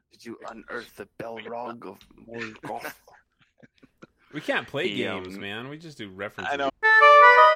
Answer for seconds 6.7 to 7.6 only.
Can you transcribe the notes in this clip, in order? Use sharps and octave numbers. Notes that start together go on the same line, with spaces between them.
A4
D5
B4
D#5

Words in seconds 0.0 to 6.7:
Did you unearth the Balrog of Morgoth? We can't play He, um, games, man. We just do references I know.